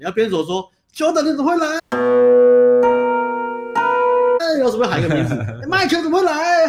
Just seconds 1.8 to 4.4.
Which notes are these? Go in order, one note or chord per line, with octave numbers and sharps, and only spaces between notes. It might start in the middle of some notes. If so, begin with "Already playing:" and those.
B2
A#4
A#4 B4